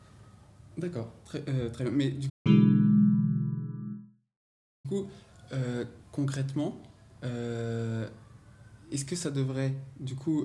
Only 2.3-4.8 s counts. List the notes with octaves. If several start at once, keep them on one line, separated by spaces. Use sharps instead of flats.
B2 D3 E3 F#3 G#3